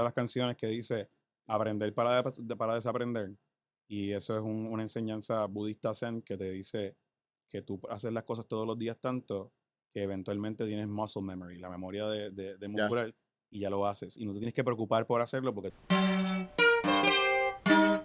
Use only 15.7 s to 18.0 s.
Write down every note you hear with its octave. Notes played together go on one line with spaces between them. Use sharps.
F#3
A#4
G2 C5
G4 C5
G3 D#4